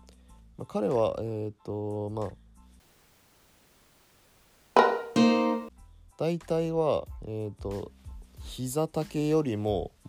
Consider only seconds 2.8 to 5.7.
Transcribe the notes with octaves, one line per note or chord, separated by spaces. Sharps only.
A#4 B4
A#3 D#4 C5